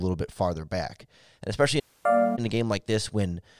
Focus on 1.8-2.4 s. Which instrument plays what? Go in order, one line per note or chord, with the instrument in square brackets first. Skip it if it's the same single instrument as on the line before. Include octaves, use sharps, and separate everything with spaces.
[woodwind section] A2 G3 A#3 [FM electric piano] D5 F5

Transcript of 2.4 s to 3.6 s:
in a game like this when